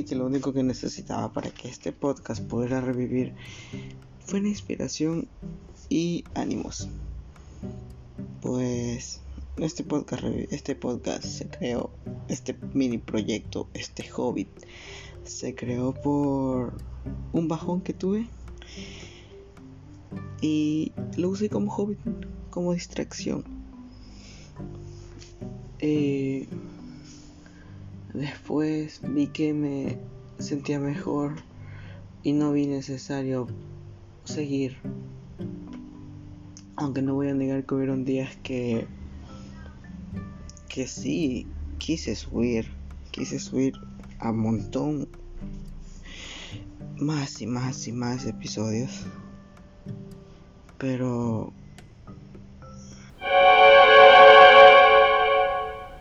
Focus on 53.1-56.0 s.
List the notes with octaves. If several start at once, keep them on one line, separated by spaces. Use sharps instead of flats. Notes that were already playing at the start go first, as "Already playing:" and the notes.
A4 C5 C#5 F#5 G5